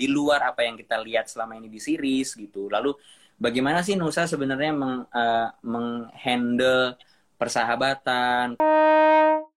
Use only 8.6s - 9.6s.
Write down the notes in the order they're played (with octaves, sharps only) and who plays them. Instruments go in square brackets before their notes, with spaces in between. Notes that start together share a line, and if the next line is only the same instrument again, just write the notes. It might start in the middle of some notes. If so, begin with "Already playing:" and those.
Already playing: [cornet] D#4